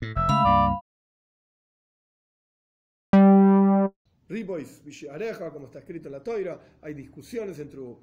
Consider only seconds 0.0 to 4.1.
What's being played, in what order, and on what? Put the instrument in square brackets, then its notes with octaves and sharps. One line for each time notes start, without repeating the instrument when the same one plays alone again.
[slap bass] A2
[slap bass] F1 [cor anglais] E5
[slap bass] C#3 G#3 A3 [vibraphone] F5 B5
[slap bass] C#2 G2 A#3 [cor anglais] D5
[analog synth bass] G3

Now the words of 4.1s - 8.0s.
ribois, areja, como está escrito en la toira, hay discusiones entre,